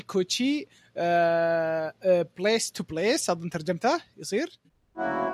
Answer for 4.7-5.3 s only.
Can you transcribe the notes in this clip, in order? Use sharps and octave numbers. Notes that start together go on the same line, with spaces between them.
D2 C#3 F#3 A#3 E4 F#4